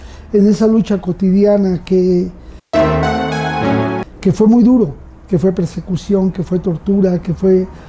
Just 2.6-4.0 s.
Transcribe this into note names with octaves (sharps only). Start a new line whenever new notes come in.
D#2 D#3 A3 C4 E5
F#5
G#5
A2 F#3 C#4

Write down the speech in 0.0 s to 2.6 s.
en esa lucha cotidiana que,